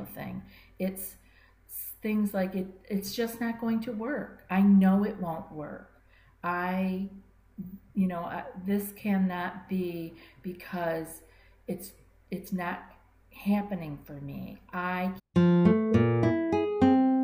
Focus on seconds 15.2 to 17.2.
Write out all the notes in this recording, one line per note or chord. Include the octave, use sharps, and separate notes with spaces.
F3
A3
A#2
E4
G#4
C4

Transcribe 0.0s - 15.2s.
thing. It's things like it, it's just not going to work. I know it won't work. I, you know, I, this cannot be because it's it's not happening for me. I